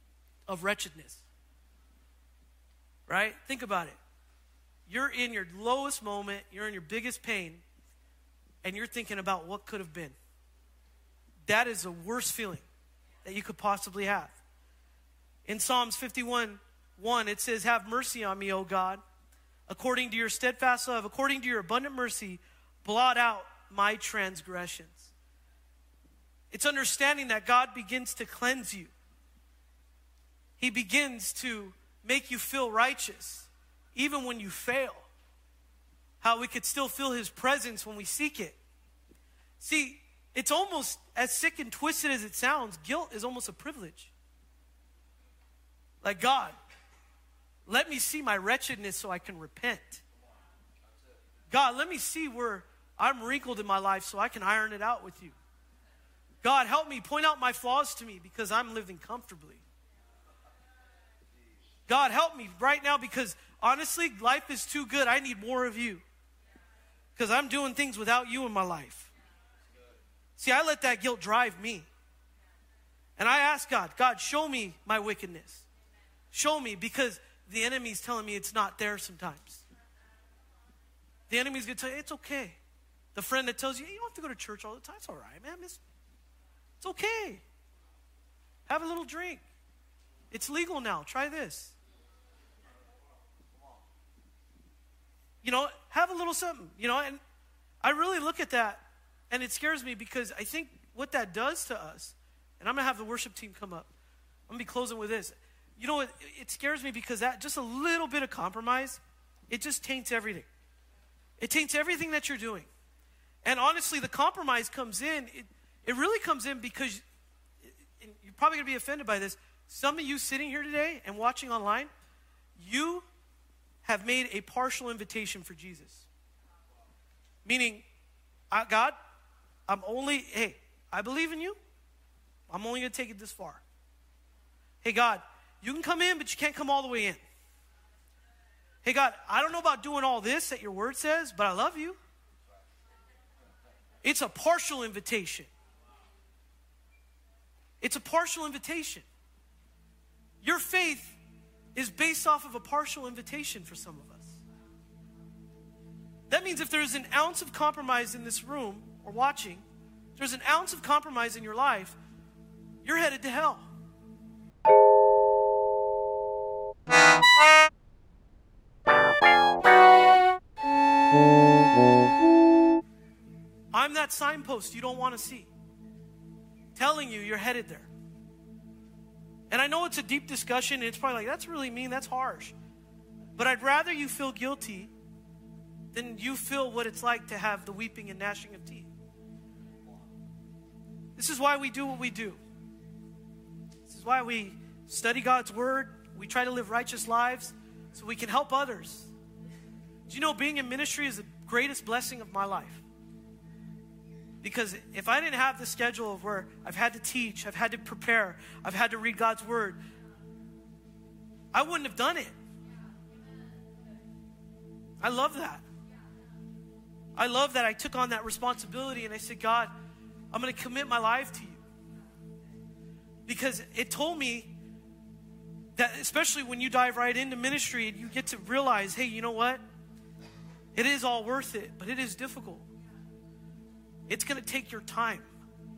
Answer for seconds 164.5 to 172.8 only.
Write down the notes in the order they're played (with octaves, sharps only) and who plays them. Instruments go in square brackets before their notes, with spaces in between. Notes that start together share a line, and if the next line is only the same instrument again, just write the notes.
[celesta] G#4 C5 D#5 A5
[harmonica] D#3 E3 B3
B5
D#4
[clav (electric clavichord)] B2 D3 G3 [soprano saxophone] D5
[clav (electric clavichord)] F2 D5 F5 [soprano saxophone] G#5
[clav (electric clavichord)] G3 D#4 C#5 [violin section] F#4 [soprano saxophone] B4 [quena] F#5
[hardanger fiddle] C#4 A5
[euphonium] D3
B2
E4